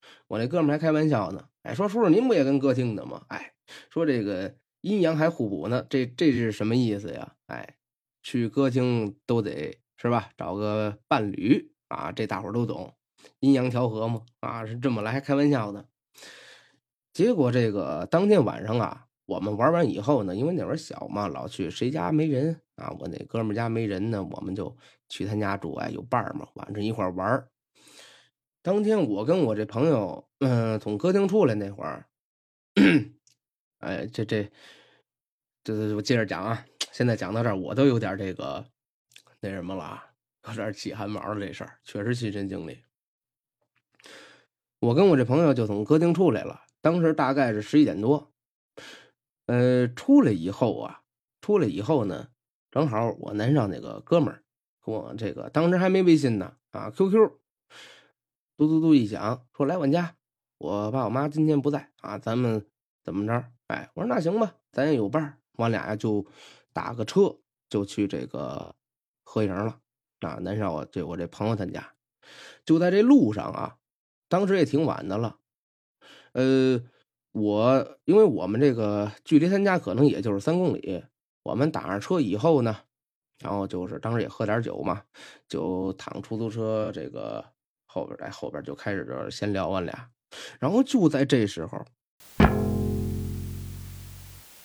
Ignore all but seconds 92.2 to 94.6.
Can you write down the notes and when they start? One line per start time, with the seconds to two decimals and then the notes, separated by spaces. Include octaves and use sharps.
92.40 F#1 D#2 B2 G#3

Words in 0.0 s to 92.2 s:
我那哥们还开玩笑呢。哎，说叔叔您不也跟歌厅的吗？哎，说这个阴阳还互补呢，这这是什么意思呀？哎，去歌厅都得是吧？找个伴侣啊，这大伙都懂，阴阳调和嘛啊，是这么来，开玩笑呢。结果这个当天晚上啊。我们玩完以后呢，因为那会儿小嘛，老去谁家没人啊？我那哥们家没人呢，我们就去他家住。哎，有伴儿嘛，晚上一块玩当天我跟我这朋友，嗯，从歌厅出来那会儿，哎，这这这我接着讲啊。现在讲到这儿，我都有点这个那什么了啊，有点起汗毛了。这事儿确实亲身经历。我跟我这朋友就从歌厅出来了，当时大概是十一点多。呃，出来以后啊，出来以后呢，正好我南上那个哥们儿 跟我这个当时还没微信呢啊，QQ，嘟嘟嘟一响，说来我家，我爸我妈今天不在啊，咱们怎么着？哎，我说那行吧，咱也有伴儿，我俩就打个车就去这个合营了啊，南少我这我这朋友他家，就在这路上啊，当时也挺晚的了，呃。我因为我们这个距离他家可能也就是三公里，我们打上车以后呢，然后就是当时也喝点酒嘛，就躺出租车这个后边，在后边就开始这闲聊，我俩然后就在这时候，